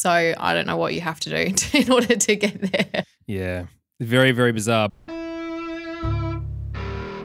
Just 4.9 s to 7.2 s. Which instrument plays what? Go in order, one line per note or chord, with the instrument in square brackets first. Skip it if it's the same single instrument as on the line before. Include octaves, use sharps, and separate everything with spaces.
[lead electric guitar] E4
[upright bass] C#2 G#2
[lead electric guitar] D#2 G3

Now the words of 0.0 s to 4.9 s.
So I don't know what you have to do to, in order to get there. Yeah. Very, very bizarre.